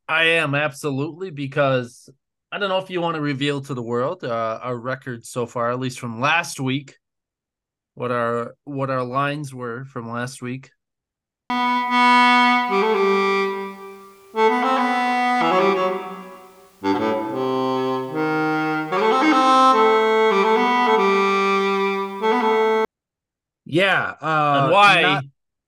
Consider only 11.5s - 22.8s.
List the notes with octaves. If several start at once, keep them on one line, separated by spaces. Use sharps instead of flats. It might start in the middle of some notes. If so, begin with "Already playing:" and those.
Already playing: B3
B3
G3
A3
G3
A3
B3
C4
B3
E3
F#3
G3
F#3
G2
B2
A2
C3
D#3
F#3
G3
A3
C4
D#4
C4
A3
G3
A3
B3
A3
G3
A3
B3
A3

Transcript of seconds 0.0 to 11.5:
I am absolutely because I don't know if you want to reveal to the world uh, our record so far, at least from last week, what our what our lines were from last week.